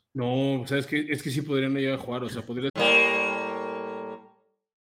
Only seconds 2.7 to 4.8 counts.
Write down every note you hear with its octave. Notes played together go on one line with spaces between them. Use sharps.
A2 G3 A#3